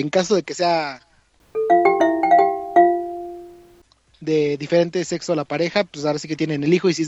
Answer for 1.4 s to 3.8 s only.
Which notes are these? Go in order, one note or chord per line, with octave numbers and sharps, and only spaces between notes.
A4
F4 F5
G4 G5
E4 E5
G5
F5
G4 G5
F4 F5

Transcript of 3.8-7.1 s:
de diferente sexo la pareja pues ahora sí que tienen el hijo y si es